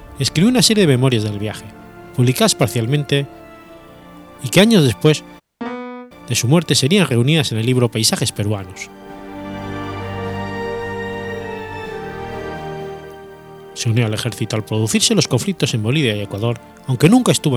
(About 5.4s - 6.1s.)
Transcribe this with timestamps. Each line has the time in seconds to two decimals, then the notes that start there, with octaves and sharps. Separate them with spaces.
5.61 A#3
5.66 B3